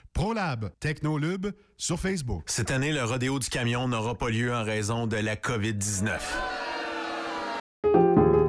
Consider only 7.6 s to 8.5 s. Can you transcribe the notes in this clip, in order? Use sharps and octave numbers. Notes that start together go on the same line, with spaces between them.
G#4
F3 G4
D#2 G#4
G#4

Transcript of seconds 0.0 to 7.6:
ProLab Technolube sur Facebook. Cette année, le rodéo du camion n'aura pas lieu en raison de la COVID-19.